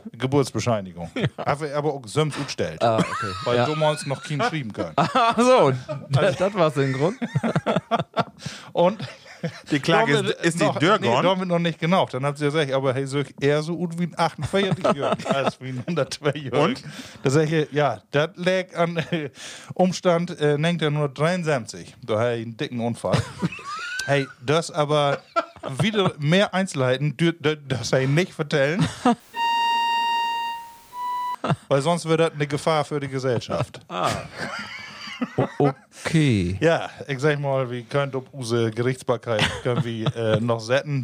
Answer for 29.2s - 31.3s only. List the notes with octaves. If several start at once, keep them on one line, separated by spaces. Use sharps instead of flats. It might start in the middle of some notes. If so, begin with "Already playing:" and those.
A#5
B5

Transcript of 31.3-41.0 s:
weil sonst wird das eine Gefahr für die Gesellschaft. Okay. Ja, ich sag mal, wie könnt ob unsere Gerichtsbarkeit können wir äh, noch setzen.